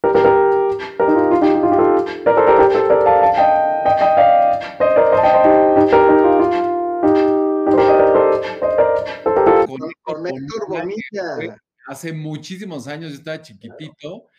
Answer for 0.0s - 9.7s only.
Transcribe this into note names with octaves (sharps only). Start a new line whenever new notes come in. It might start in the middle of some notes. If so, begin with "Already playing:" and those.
G4 A#4
G4 A#4
G4 A#4
G4 A#4
D#4
F4
F4
D#4 G4
G4
F4
G4
F4 A4
A#4 D5
A4 C5
G4 A#4
G4 A#4
A4 C5
A#4 D5
F5 A5
F5 A5
D#5 G5
D#5 G5
D#5 G5
D5 F5
C5 D#5
A#4 D5
C5 D#5
A5
D#5 G5
C5 D#5
D#4 G4
D#4 G4
G4 A#4
D#4 G4
F4
F4
D#4 G4
D#4 G4
C5
G4 A#4
D#5 G5
A#4 D5
A4 C5
C5 D#5
A#4 D5
A4 C5
G4 A#4
F4 A4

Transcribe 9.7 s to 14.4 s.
con, Héctor Bonilla. Hace muchísimos años, yo estaba chiquitito.